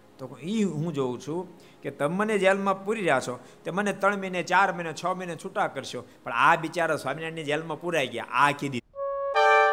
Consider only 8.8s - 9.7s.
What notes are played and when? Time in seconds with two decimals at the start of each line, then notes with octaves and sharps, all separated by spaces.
8.96 C#5
9.34 A4 D5 G5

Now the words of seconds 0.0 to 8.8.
તો એ હું જોઉં છું કે તમને જેલમાં પૂરી રહ્યા છો, તે મને ત્રણ મહિને, ચાર મહિને, છ મહિને છૂટા કરશો, પણ આ બિચારા સ્વામિનારાયણની જેલમાં પૂરાઈ ગયા, આ કીધી